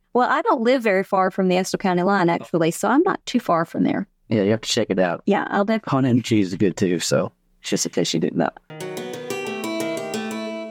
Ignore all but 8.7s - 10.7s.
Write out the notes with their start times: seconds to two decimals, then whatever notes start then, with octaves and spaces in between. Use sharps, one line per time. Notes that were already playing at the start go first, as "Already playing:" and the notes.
Already playing: D#3
8.80 F#3
8.97 B3
9.13 D#3
9.30 G4
9.47 A3
9.64 E4
9.80 D#3
9.97 G4
10.14 A3
10.31 E4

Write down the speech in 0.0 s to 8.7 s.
Well, I don't live very far from the Estill County line, actually, so I'm not too far from there. Yeah, you have to check it out. Yeah, I'll definitely. Honey and cheese is good too. So just in case you didn't know.